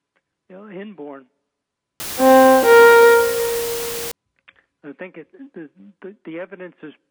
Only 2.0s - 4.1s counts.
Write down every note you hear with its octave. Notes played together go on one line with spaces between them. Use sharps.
C4
A#4